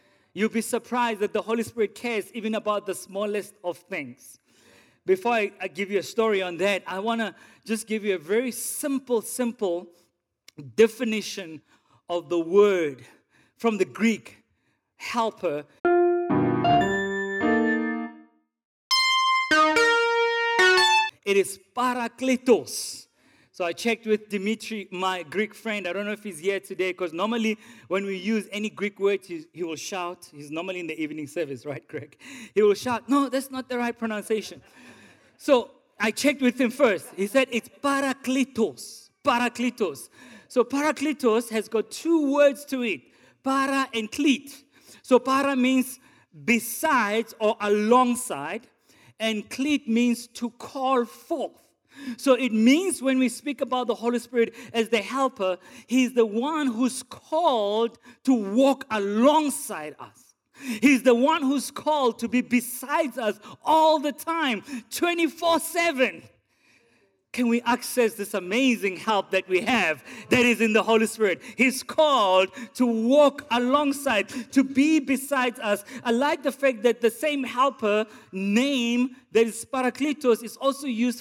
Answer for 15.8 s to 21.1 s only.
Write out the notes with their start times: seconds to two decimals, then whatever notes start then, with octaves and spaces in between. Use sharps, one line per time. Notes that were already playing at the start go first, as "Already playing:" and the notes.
15.85 F4
16.30 G2 B2 D#3
16.64 D2 A#2 D#3 F5
16.81 G3 A6
17.41 A#3 D#4 A4
18.91 C6
19.51 D#4
19.76 A#4
20.59 F#4
20.77 A5